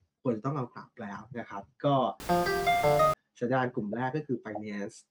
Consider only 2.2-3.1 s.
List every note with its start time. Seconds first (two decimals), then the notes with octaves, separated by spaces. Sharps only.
2.29 F3
2.46 G4
2.67 F5
2.84 D3
2.99 D#5